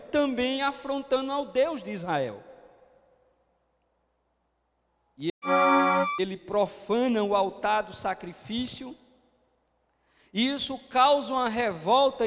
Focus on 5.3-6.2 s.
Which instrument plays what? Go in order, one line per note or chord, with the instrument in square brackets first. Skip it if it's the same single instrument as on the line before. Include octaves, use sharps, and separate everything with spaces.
[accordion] F#3 C#4 [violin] D6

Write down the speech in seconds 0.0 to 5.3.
também afrontando ao Deus de Israel. e